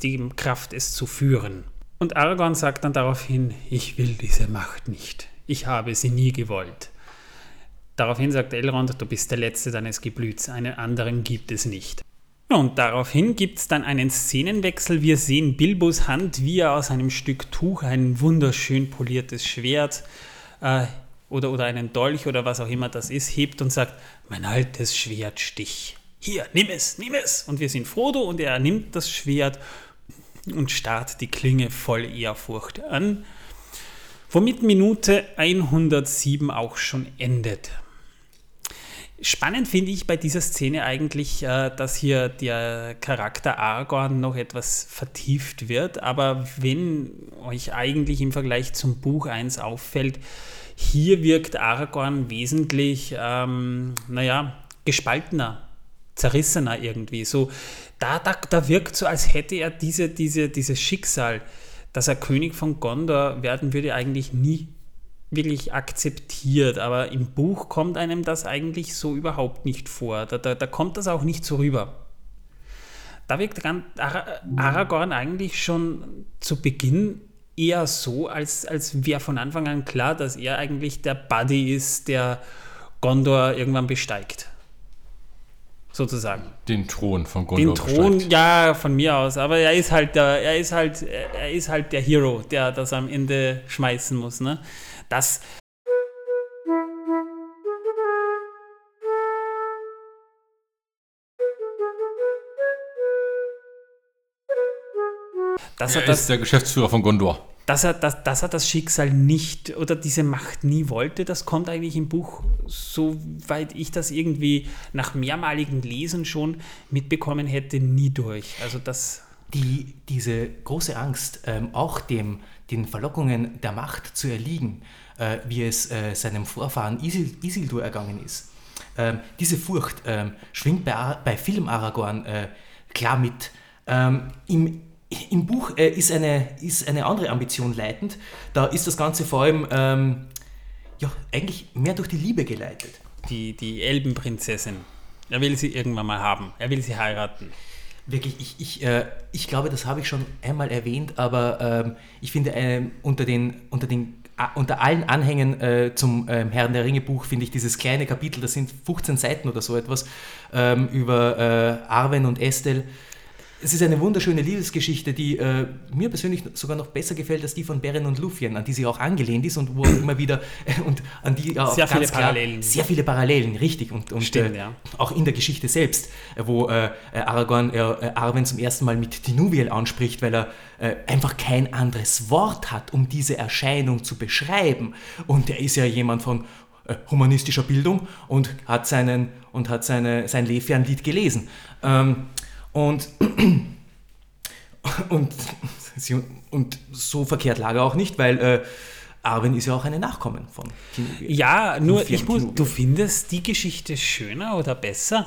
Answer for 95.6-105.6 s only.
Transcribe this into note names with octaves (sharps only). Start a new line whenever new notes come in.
B4
B4
E4
E4
G#4
A4
A4
G#4
A4
B4
A4
G#4
A4
B4
C#5
B4
C#5
B4
G#4
F#4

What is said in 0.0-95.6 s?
die Kraft, es zu führen. Und Aragorn sagt dann daraufhin, ich will diese Macht nicht. Ich habe sie nie gewollt. Daraufhin sagt Elrond, du bist der Letzte deines Geblüts, einen anderen gibt es nicht. Und daraufhin gibt es dann einen Szenenwechsel. Wir sehen Bilbos Hand, wie er aus einem Stück Tuch ein wunderschön poliertes Schwert äh, oder, oder einen Dolch oder was auch immer das ist, hebt und sagt, mein altes Schwert Stich. Hier, nimm es, nimm es. Und wir sehen Frodo und er nimmt das Schwert und starrt die Klinge voll Ehrfurcht an, womit Minute 107 auch schon endet. Spannend finde ich bei dieser Szene eigentlich, äh, dass hier der Charakter Aragorn noch etwas vertieft wird. Aber wenn euch eigentlich im Vergleich zum Buch 1 auffällt, hier wirkt Aragorn wesentlich, ähm, naja, gespaltener, zerrissener irgendwie. So, da, da, da wirkt so, als hätte er diese, diese, dieses Schicksal, dass er König von Gondor werden würde, eigentlich nie wirklich akzeptiert, aber im Buch kommt einem das eigentlich so überhaupt nicht vor. Da, da, da kommt das auch nicht so rüber. Da wirkt Aragorn eigentlich schon zu Beginn eher so, als, als wäre von Anfang an klar, dass er eigentlich der Buddy ist, der Gondor irgendwann besteigt. sozusagen. Den Thron von Gondor. Den Thron, besteigt. ja, von mir aus. Aber er ist halt der, er ist halt, er ist halt der Hero, der das am Ende schmeißen muss. Ne? Das,